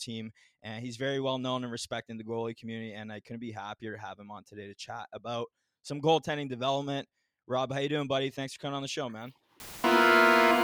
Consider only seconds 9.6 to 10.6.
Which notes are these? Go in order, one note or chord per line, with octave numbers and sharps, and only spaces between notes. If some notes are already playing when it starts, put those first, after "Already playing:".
A#3 B3 E4 F4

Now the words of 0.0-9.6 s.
team. And he's very well known and respected in the goalie community. And I couldn't be happier to have him on today to chat about some goaltending development. Rob, how you doing, buddy? Thanks for coming on the show, man.